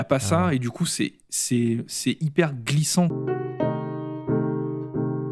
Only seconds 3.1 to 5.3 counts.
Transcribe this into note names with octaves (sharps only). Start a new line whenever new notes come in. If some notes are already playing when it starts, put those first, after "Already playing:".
Already playing: C3 D#3 A3
F#4
C3 D#3 A3 D#4
C3 D#3 A3
C3 D#3 A3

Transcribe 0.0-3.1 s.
pas ça, ouais. et du coup, c'est, c'est, c'est hyper glissant